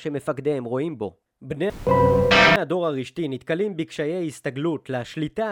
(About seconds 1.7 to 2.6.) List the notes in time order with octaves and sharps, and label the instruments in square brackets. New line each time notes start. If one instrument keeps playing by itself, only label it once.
[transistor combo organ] F#2 C3 [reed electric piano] B4 C5 B5
[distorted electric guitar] D#3 G3 [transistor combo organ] E5 F5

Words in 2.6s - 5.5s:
הדור הרשתי נתקלים בקשיי הסתגלות לשליטה